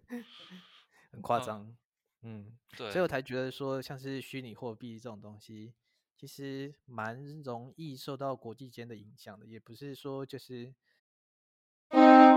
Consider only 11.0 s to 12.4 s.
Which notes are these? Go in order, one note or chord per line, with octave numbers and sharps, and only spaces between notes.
C4 D#4